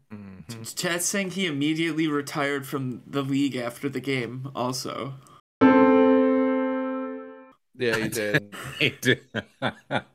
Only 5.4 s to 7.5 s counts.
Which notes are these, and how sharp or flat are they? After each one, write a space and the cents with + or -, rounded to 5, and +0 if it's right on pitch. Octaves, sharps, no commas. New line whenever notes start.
C4 +0 A4 +0